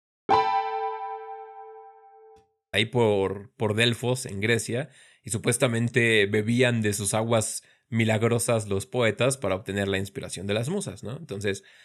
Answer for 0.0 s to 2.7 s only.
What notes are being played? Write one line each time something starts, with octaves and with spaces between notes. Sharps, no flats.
A4 G5 A5 B5